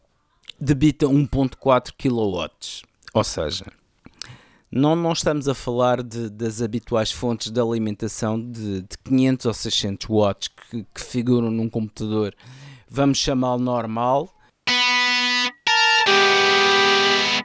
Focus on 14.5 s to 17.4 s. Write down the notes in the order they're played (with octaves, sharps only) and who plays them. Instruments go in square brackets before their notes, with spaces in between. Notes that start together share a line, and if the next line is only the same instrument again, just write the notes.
[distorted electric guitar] B3 B4
[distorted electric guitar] A#4 [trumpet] A5
[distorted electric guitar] G#3 B3 [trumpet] G4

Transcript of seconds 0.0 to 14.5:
debita 1.4 kW, ou seja, não, não estamos a falar de, das habituais fontes de alimentação de, de 500 ou 600 watts que, que figuram num computador, vamos chamá-lo normal,